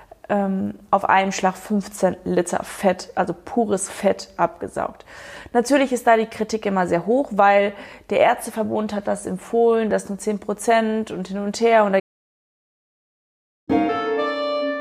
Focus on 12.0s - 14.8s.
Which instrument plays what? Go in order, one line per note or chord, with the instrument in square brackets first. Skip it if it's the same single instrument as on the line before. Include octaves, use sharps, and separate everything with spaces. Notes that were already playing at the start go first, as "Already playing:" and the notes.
[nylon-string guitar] C#4 A#4 F5 [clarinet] D#4
[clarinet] A4
D5